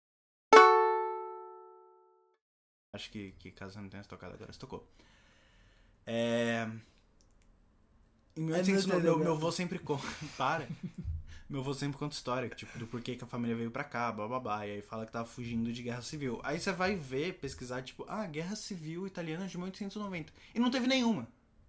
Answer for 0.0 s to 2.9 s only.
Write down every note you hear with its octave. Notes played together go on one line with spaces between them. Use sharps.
F#4 A4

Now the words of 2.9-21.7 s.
Acho que, que caso não tenha se tocado agora, se tocou. É. Em 1890, meu, meu avô sempre conta. Para! Meu avô sempre conta história, tipo, do porquê que a família veio pra cá, bababá. E aí fala que tava fugindo de guerra civil. Aí você vai ver, pesquisar, tipo, ah, guerra civil italiana de 1890. E não teve nenhuma.